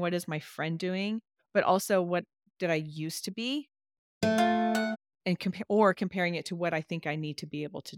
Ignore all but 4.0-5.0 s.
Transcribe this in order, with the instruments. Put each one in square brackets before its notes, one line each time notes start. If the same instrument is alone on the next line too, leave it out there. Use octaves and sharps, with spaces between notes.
[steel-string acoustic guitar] A3
[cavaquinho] F4
F#5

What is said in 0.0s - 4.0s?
What is my friend doing? But also, what did I used to be?